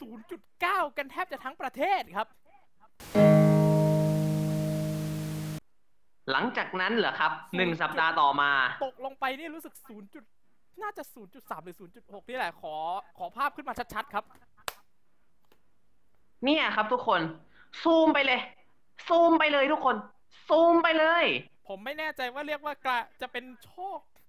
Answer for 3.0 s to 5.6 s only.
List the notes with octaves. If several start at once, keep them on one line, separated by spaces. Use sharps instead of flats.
G#2 D#3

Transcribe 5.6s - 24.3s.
หลังจากนั้นเหรอครับหนึ่งสัปดาห์ต่อมา ตกลงไปนี่รู้สึก 0. จุดน่าจะ 0.3 หรือ 0.6 นี่แหละขอ ขอภาพขึ้นมาชัดๆครับเนี่ยครับทุกคนซูมไปเลยซูมไปเลยทุกคนซูมไปเลยผมไม่แน่ใจว่าเรียกว่ากระจะเป็นโชค